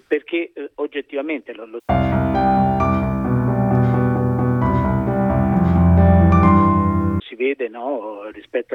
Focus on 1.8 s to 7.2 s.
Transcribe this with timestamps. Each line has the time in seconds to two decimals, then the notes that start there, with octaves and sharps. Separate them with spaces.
1.89 C2 F5
2.12 C2
2.34 G3 G5
2.56 C2
2.80 C2 D6
3.02 C2
3.25 B2
3.48 G3
3.71 B2
3.94 B2
4.15 B2
4.39 B2
4.62 C2 B5
4.84 C2
5.07 G3
5.30 C2
5.52 F2
5.75 F2
5.97 G3
6.20 E3
6.32 D6
6.43 G2 C6